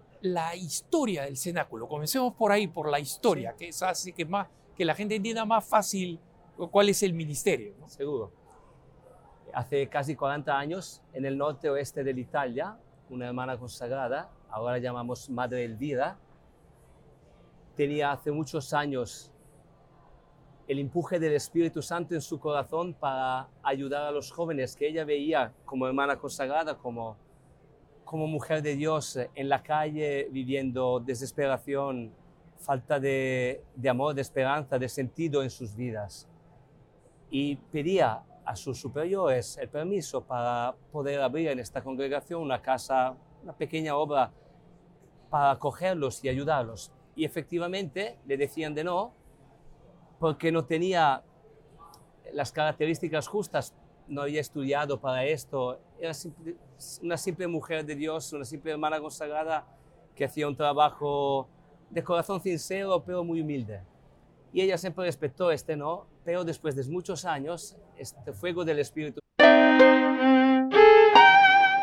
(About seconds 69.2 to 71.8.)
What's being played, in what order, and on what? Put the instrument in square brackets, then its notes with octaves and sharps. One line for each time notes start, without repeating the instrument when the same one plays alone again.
[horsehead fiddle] C4 D#4 [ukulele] D5 E5
[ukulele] C5
[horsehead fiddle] C4
G#4 A4
[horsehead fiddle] G5 [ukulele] A#5